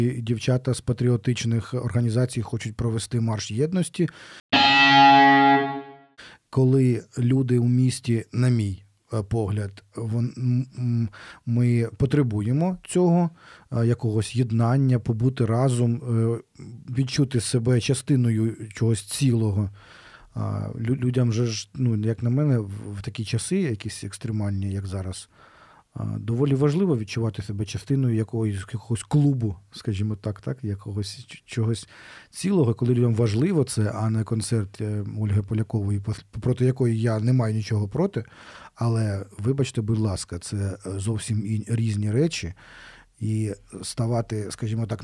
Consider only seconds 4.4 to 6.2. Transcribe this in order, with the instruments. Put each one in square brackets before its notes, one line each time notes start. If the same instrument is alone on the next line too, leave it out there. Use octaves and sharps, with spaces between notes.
[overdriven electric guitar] C#3 G#5